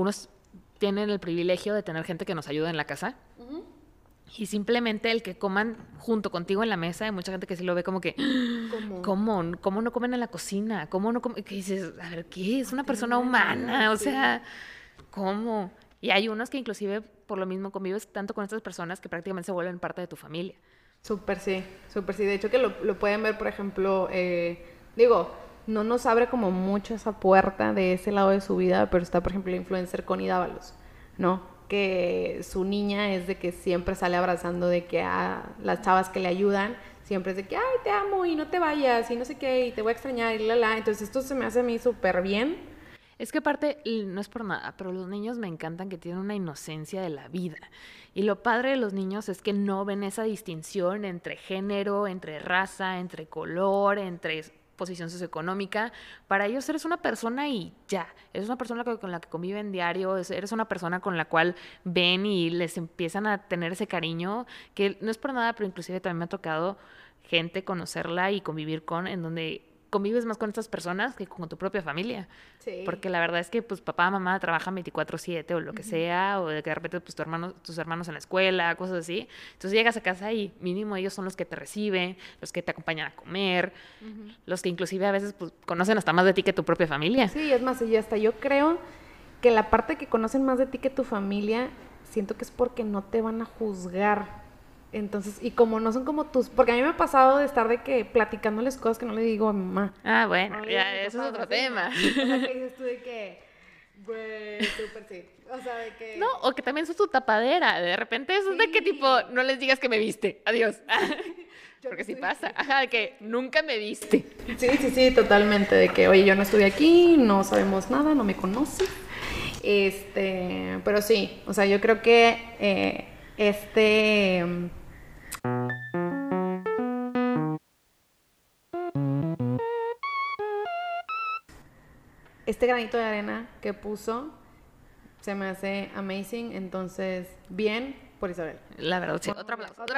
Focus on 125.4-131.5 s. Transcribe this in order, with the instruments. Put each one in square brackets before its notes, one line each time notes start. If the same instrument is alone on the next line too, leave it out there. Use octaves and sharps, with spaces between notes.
[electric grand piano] B2
A6
F3
C#4
F#3
A4
B3
B3
D#3
[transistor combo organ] F4
C#3
E3
B2
A#4
C#6
G#4
F5
E6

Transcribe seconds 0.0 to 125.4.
unos tienen el privilegio de tener gente que nos ayuda en la casa. Y simplemente el que coman junto contigo en la mesa, hay mucha gente que se lo ve como que, ¿cómo? ¿Cómo, no comen en la cocina? ¿Cómo no comen? ¿Qué dices? A ver, ¿qué? Es una persona humana, o sea, ¿cómo? Y hay unos que inclusive por lo mismo convives tanto con estas personas que prácticamente se vuelven parte de tu familia. Súper sí, súper sí. De hecho que lo, lo pueden ver, por ejemplo, eh, digo, no nos abre como mucho esa puerta de ese lado de su vida, pero está, por ejemplo, el influencer Connie Dávalos, ¿no? Que su niña es de que siempre sale abrazando de que a las chavas que le ayudan, siempre es de que, ay, te amo y no te vayas y no sé qué, y te voy a extrañar y la, la. Entonces esto se me hace a mí súper bien. Es que aparte, no es por nada, pero los niños me encantan que tienen una inocencia de la vida. Y lo padre de los niños es que no ven esa distinción entre género, entre raza, entre color, entre posición socioeconómica. Para ellos eres una persona y ya. Eres una persona con la que conviven diario, eres una persona con la cual ven y les empiezan a tener ese cariño, que no es por nada, pero inclusive también me ha tocado gente conocerla y convivir con, en donde convives más con estas personas que con tu propia familia. Sí. Porque la verdad es que pues papá, mamá trabajan 24/7 o lo que sea, o de que de repente pues tu hermano, tus hermanos en la escuela, cosas así. Entonces llegas a casa y mínimo ellos son los que te reciben, los que te acompañan a comer, los que inclusive a veces pues conocen hasta más de ti que tu propia familia. Sí, es más, y hasta yo creo que la parte que conocen más de ti que tu familia, siento que es porque no te van a juzgar. Entonces, y como no son como tus, porque a mí me ha pasado de estar de que platicándoles cosas que no le digo a mi mamá. Ah, bueno, ya, eso es otro tema. O sea, que dices tú de que, güey, súper sí. O sea, de que... No, o que también sos tu tapadera. De repente eso es de que tipo, no les digas que me viste. Adiós. Porque sí pasa. Ajá, de que nunca me viste. Sí, sí, sí, totalmente. De que, oye, yo no estuve aquí, no sabemos nada, no me conoces. Este, pero sí, o sea, yo creo que eh, este,